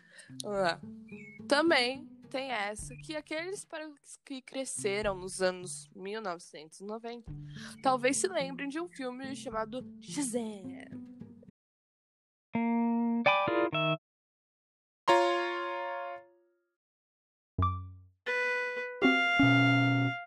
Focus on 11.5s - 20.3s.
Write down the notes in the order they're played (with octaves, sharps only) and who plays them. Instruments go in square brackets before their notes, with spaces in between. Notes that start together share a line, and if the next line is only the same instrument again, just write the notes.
[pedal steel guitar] A#3
D5 G5 G#5 B5 D6
E4 F4 G#4 A#4 D5
D#3 E5
[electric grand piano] F4 C#5 A#5 C6
[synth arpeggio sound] F#2 D6
[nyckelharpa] B4 [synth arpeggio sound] A6
[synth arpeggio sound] C4 F#4 G4 [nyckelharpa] F5
[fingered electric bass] B2 C#4